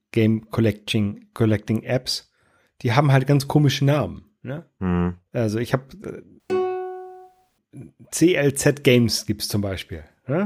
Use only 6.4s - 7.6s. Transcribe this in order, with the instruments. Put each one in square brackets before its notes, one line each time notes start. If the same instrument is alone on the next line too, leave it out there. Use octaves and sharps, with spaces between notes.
[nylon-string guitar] F#4